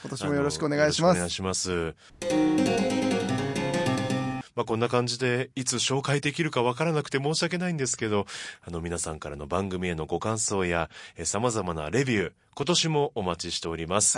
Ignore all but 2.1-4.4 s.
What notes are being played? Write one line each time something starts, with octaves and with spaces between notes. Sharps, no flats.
F3
D#3 F#3
C4
F#3 A#3
G#3 C4
C4 D#4
G#3 C4
F#3 A#3
C#3
C3
C#3
C#3 F3
C#3 F3
C3
C3
C3